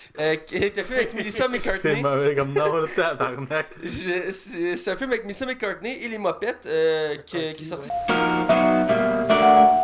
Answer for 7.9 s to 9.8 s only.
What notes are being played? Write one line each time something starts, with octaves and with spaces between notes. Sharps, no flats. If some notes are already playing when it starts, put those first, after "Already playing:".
Already playing: F5
F3 A#3 D#4 F#4 A#4
F#3 B3 D#4 F#4 E5
B2 G3 A#3 E5
A3 D4 F#4 A#4 D5 E5
F#5
F#5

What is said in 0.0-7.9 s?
Euh, qui a été fait avec Melissa C'est McCartney. mauvais comme nom, le tabarnak. C'est c'est un film avec Melissa McCartney et les Mopettes euh, qui est sorti ouais.